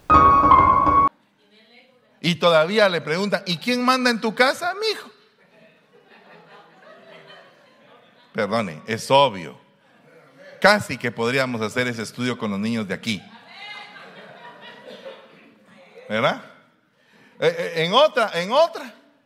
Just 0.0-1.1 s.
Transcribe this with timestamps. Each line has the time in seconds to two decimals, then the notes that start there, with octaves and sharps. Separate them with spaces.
0.10 D#6
0.14 C#6
0.43 C#6
0.51 C6
0.58 C#6
0.86 C#6